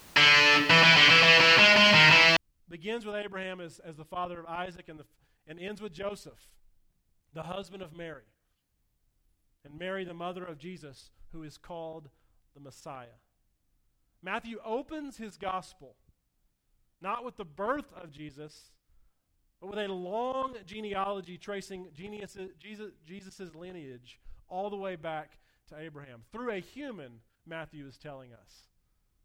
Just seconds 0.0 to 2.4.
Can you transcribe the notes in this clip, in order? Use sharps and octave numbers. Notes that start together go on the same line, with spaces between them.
D3
E3
E3
D3
E3
E3
E3
G#3
G#3
D#3
E3